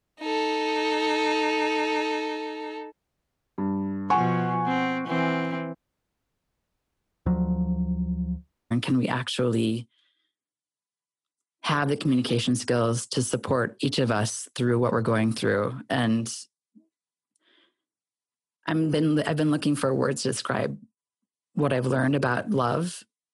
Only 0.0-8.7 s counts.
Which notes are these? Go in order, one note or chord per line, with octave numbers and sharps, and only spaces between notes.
D#4 A4
G2
B2 F3 F#5 G#5 C#6
C4
E3 C4
D2 F3 F#3